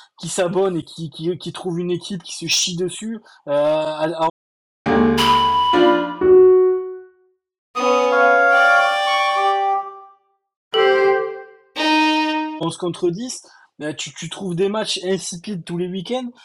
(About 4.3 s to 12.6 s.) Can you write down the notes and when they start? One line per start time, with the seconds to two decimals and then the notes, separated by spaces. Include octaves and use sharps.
4.86 D#2 D3 G#3
5.18 B5
5.73 F3 D4 F4
6.21 F#4
7.76 B3 C#4 D#6
8.12 C#5 F5
8.50 D5 G5
9.07 C#6
9.36 G4
10.74 G4 A4 C5
11.77 D#4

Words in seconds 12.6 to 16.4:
11 contre 10. Euh, tu, tu trouves des matchs insipides tous les week-ends.